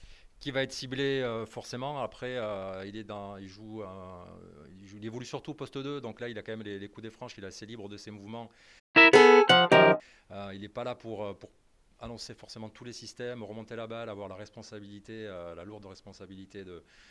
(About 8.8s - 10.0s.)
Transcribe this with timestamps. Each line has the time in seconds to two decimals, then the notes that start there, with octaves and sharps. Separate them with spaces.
8.96 E4 A#4 E5
9.13 B3 G#4 A4
9.49 F3 F#5
9.72 F#2 D#3 F3 G4 A#4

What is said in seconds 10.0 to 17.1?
il n'est pas là pour, pour annoncer forcément tous les systèmes, remonter la balle, avoir la responsabilité, la lourde responsabilité de